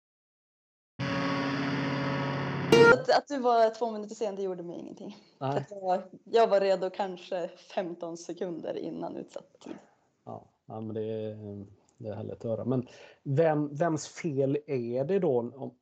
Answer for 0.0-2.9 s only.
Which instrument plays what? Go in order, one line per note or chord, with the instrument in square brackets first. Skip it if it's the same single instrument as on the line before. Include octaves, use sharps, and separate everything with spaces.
[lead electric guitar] F2 C#3
[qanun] A#4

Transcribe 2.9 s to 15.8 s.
att, att, du var två minuter sen, det gjorde mig ingenting. Jag, jag, var redo kanske 15 sekunder innan utsatt tid. Ja, ja men det är, det är härligt att höra. Men vem, vems fel är det då om,